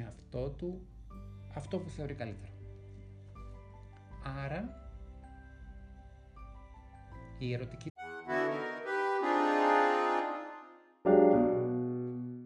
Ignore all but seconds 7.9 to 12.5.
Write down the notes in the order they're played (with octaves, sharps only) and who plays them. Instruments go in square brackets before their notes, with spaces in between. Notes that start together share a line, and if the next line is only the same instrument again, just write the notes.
[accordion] E2 F#5
D3 E3 B3 E4 F#4
D#4 A#4
G4 B4
C4 D4 D#4 F4 G#4
[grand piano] F#3 G#3 D4 G4 F5
B2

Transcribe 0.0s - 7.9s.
εαυτό του αυτό που θεωρεί καλύτερο. Άρα η ερωτική